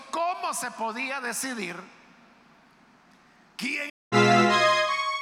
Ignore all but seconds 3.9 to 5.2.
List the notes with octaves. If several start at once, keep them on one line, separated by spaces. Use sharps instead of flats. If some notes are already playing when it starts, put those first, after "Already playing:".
B2 G#3 F4 F5 E6 B6
D#5 C6 D#6 G#6
C#6